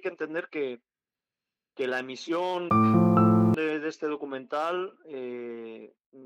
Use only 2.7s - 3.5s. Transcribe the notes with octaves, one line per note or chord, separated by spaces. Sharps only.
A2 D6
F3
A2 E6